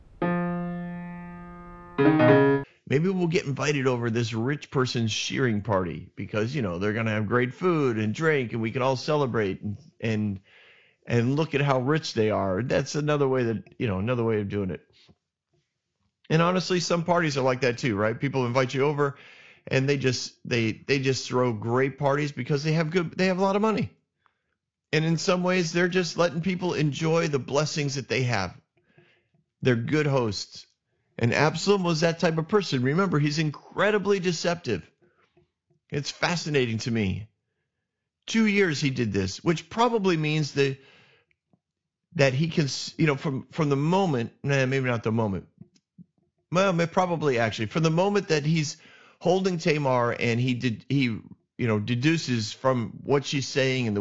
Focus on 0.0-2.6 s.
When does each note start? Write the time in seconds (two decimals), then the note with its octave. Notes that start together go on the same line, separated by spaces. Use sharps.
0.22 F3
1.98 C#3
2.05 D#3
2.19 B2
2.28 C#3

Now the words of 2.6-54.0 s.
maybe we'll get invited over this rich person's shearing party because you know they're gonna have great food and drink, and we can all celebrate and and and look at how rich they are." That's another way that you know another way of doing it. And honestly, some parties are like that too, right? People invite you over and they just they they just throw great parties because they have good they have a lot of money. And in some ways they're just letting people enjoy the blessings that they have. They're good hosts. And Absalom was that type of person. Remember, he's incredibly deceptive. It's fascinating to me. Two years he did this, which probably means that that he can, you know, from from the moment, nah, maybe not the moment. Well, probably actually, from the moment that he's holding Tamar, and he did he you know deduces from what she's saying and the